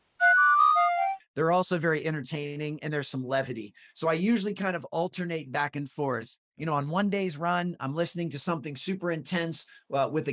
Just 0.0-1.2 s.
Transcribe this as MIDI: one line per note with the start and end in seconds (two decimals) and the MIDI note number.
0.21 0.32 77
0.21 0.53 90
0.37 0.71 86
0.58 0.88 87
0.75 1.04 77
0.97 1.11 79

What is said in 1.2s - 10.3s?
They're also very entertaining, and there's some levity. So I usually kind of alternate back and forth. You know, on one day's run, I'm listening to something super intense uh, with a